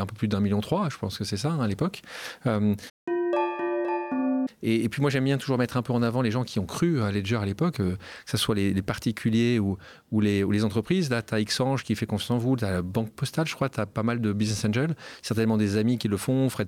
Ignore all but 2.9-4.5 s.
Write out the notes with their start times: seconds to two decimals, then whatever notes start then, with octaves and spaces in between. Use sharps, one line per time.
3.08 F4
3.33 D5 A5
3.59 F4
3.85 D5 A5
4.12 C4